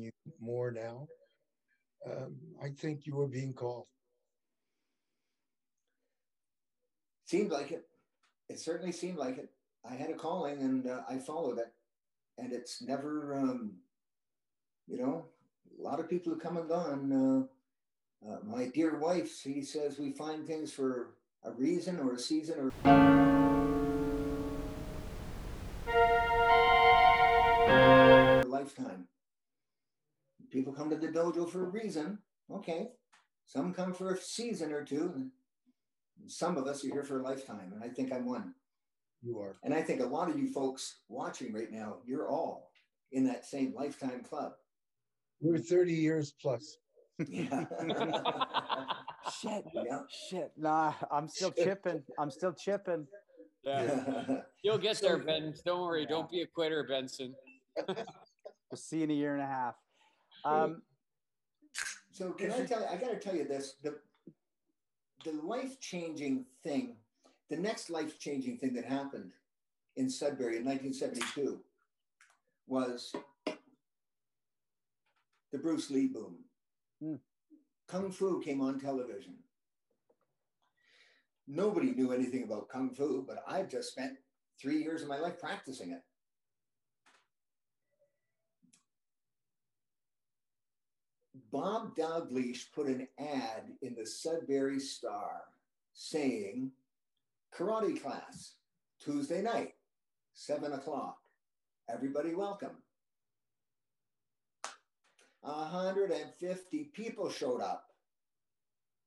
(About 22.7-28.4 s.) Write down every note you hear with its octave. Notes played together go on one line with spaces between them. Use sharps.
D#3 A3 C#4 D4 F5
A#4 F5 A#5
F#5 C6
C3 C5 G#6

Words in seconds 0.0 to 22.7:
you more now, um, I think you were being called. Seemed like it. It certainly seemed like it. I had a calling and uh, I followed it. And it's never, um, you know, a lot of people have come and gone. Uh, uh, my dear wife, she says we find things for a reason or a season or